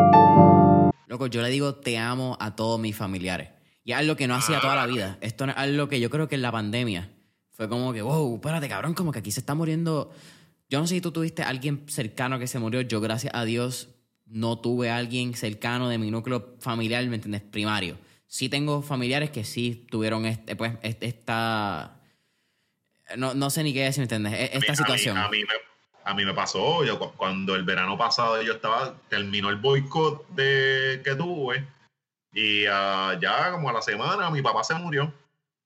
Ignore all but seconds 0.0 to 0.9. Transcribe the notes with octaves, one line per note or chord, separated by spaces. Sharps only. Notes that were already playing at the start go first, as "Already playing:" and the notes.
Already playing: G2 D3 F3 F5 D6
A5
G2 D3 F3